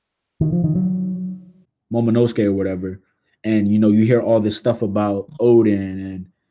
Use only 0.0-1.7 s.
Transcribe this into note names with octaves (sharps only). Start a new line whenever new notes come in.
D#3
F3
D#3
F#3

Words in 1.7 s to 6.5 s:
Momonosuke or whatever, and you know you hear all this stuff about Oden and